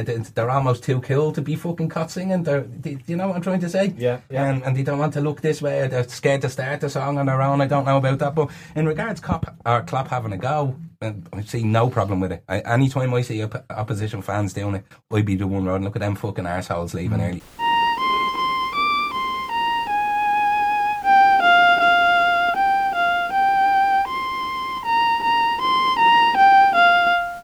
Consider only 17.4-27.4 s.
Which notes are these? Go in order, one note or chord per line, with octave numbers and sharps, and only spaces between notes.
A#5
C6
C6
D6
C6
A#5
G#5
G5
F5
F5
G5
F5
G5
C6
A#5
A#5
C6
A#5
G5
F5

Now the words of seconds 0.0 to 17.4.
They- They're almost too cool to be fucking caught singing. They're, they, you know what I'm trying to say? Yeah, yeah. And, and they don't want to look this way. They're scared to start the song on their own. I don't know about that. But in regards Cop or Klopp having a go, uh, I see no problem with it. I, anytime I see op- opposition fans doing it, I'd be the one running. Look at them fucking assholes leaving early.